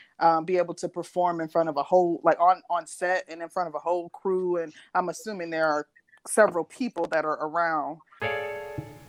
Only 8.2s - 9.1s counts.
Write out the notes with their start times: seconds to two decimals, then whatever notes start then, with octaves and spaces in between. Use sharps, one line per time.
8.22 G#4 A4 C#5 D5 F5